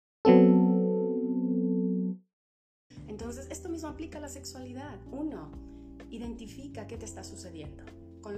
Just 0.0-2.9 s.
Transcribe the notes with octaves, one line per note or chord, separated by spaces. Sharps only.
F#3 B3 C4 A4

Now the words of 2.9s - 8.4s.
Entonces, esto mismo aplica a la sexualidad. Uno, identifica qué te está sucediendo. Con